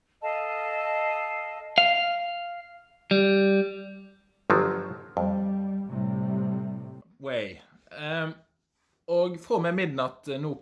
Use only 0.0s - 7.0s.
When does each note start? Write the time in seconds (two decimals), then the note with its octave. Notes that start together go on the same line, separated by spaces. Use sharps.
0.22 A4 D#5 F5 A5
1.78 F5
3.11 G3
4.50 G1 F3 F#3
5.17 F2 G3
5.89 A2 C3 G3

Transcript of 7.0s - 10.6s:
Way. Um, og fra og med midnatt nå